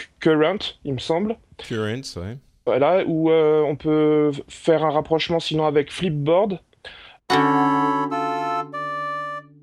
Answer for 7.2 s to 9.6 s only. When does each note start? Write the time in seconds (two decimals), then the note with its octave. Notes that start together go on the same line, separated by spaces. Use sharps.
7.30 D3 C#4 F#4 A4 C#5 B5
8.11 F4 A4 E6
8.73 D5